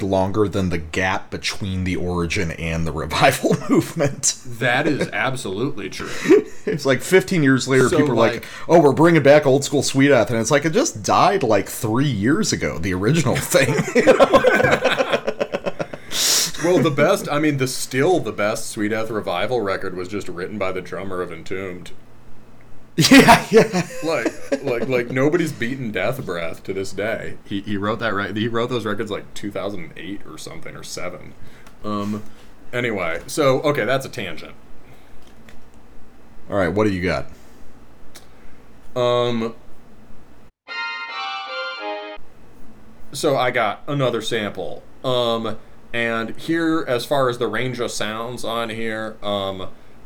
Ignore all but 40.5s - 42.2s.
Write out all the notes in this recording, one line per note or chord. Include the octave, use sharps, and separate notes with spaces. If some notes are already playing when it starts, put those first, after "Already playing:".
A#5 C6 D#6 F6 A#6 C7
G5 C#6 D6 E6 F#6
C5 C6 D6 F6
D#4 G#4 D#5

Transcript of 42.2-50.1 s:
So I got another sample. Um. And here, as far as the range of sounds on here, um,